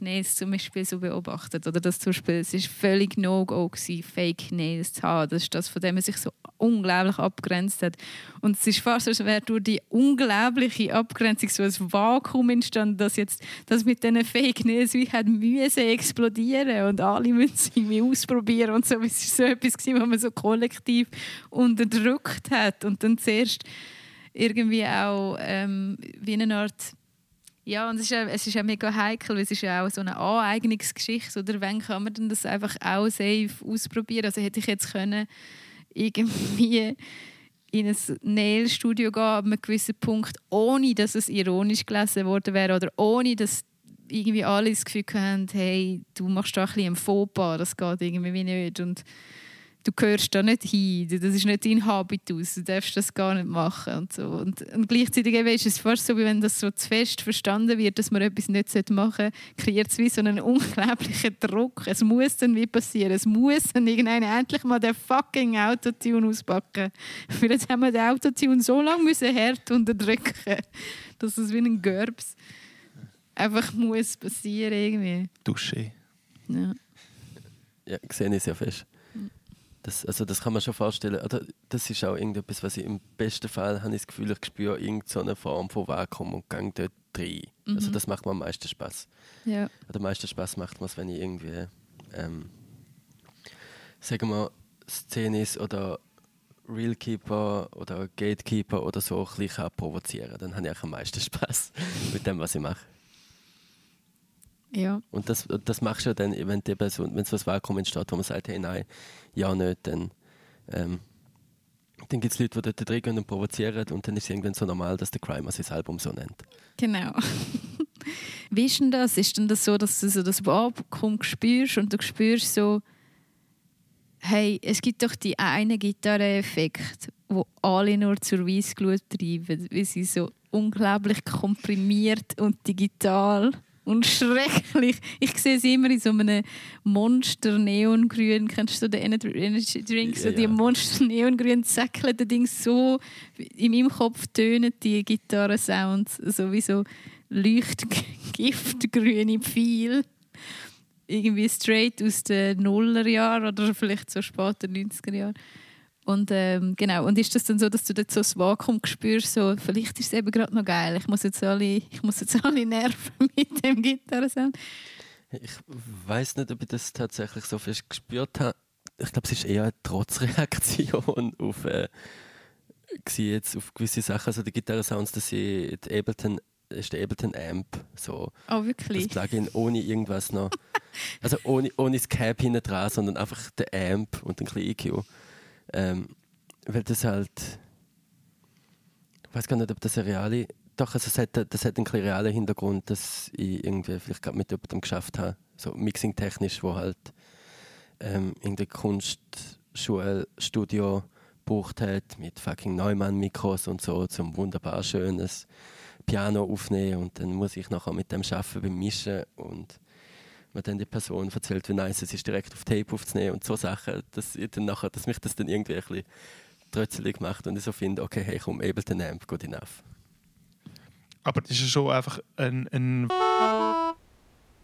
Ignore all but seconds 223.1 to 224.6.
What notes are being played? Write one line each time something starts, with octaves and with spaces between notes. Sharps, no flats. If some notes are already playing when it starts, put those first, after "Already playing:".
Already playing: F#4
A4
A3
E4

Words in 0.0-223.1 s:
Nails zum Beispiel so beobachtet, oder? Das zum Beispiel, es ist völlig No-Go Fake Nails zu haben, das ist das, von dem man sich so unglaublich abgrenzt hat. Und es ist fast, als wäre durch die unglaubliche Abgrenzung so ein Vakuum entstanden, dass jetzt das mit diesen Fake Nails wie hat müssen explodieren und alle müssen es irgendwie ausprobieren und so, es ist so etwas gewesen, was man so kollektiv unterdrückt hat. Und dann zuerst irgendwie auch ähm, wie eine Art ja, und es ist, ja, es ist ja mega heikel, weil es ist ja auch so eine Aneignungsgeschichte, oder wann kann man denn das einfach auch safe ausprobieren? Also hätte ich jetzt können irgendwie in ein Nail-Studio gehen ab einem gewissen Punkt, ohne dass es ironisch gelesen worden wäre oder ohne dass irgendwie alle das Gefühl haben, hey, du machst da ein bisschen ein Fauxpas, das geht irgendwie nicht und du gehörst da nicht hin, das ist nicht dein Habitus, du darfst das gar nicht machen und so. Und, und gleichzeitig ist es fast so, wie wenn das so zu fest verstanden wird, dass man etwas nicht machen sollte, kreiert es wie so einen unglaublichen Druck. Es muss dann wie passieren, es muss dann irgendeiner endlich mal den fucking Autotune auspacken. Jetzt haben wir den Autotune so lange müssen hart unterdrücken, dass es wie ein Gerbs einfach muss passieren irgendwie. Dusche. Ja. Ja, gesehen ist ja fest. Das, also das kann man schon vorstellen. Oder das ist auch irgendetwas, was ich im besten Fall habe ich das Gefühl, ich spüre irgendeine Form von Vakuum und gehe dort rein. Mhm. Also das macht mir am meisten Spaß. Ja. Oder am meisten Spaß macht mir es, wenn ich irgendwie, ähm, sagen wir, Szenis oder Realkeeper oder Gatekeeper oder so ein bisschen provozieren Dann habe ich auch am meisten Spaß mit dem, was ich mache. Ja. Und das, das machst du dann, wenn es was Vakuum entsteht, wo man sagt, hey, nein, ja, nicht, dann, ähm, dann gibt es Leute, die dort drin und provozieren und dann ist es irgendwann so normal, dass der Crime sein Album so nennt. Genau. Wie ist denn das? Ist denn das so, dass du so das Vakuum spürst und du spürst so, hey, es gibt doch die eine Gitarre-Effekt, wo alle nur zur Weissglut treiben, weil sie so unglaublich komprimiert und digital und schrecklich. Ich sehe sie immer in so einem Monster Neongrün. Kennst du den Energy Drink? So ja, die Monster Neongrün Säckle, das Ding so in meinem Kopf tönen die Gitarrensounds sowieso leuchtgiftgrüne Pfeil. Irgendwie straight aus den Nullerjahren oder vielleicht so später 90er Jahren. Und ähm, genau, und ist das dann so, dass du dort so das Vakuum spürst, so, vielleicht ist es eben gerade noch geil, ich muss jetzt alle, ich muss jetzt alle nerven mit dem Gitarrensound? Ich weiß nicht, ob ich das tatsächlich so fest gespürt habe. Ich glaube, es ist eher eine Trotzreaktion auf, äh, jetzt auf gewisse Sachen. Also die Gitarrensounds, das sind die Ableton, ist der Ableton Amp. So. Oh, wirklich? Das Plugin ohne irgendwas noch. also ohne, ohne das Cap hinten dran, sondern einfach der Amp und ein bisschen EQ. Ähm, weil das halt, ich weiß gar nicht, ob das eine reale doch, also es hat, das hat einen realen Hintergrund, dass ich irgendwie vielleicht gerade mit jemandem geschafft habe, so mixing-technisch, wo halt ähm, in der Kunstschulstudio gebraucht hat, mit fucking Neumann-Mikros und so, zum wunderbar schönes Piano aufnehmen und dann muss ich nachher mit dem arbeiten beim Mischen und mir dann die Person erzählt, wie nice es ist, direkt auf Tape aufzunehmen und so Sachen, dass, ich dann nachher, dass mich das dann irgendwie ein bisschen trötzelig macht und ich so finde, okay, hey, komm, Ableton Amp, good enough. Aber das ist schon einfach ein, ein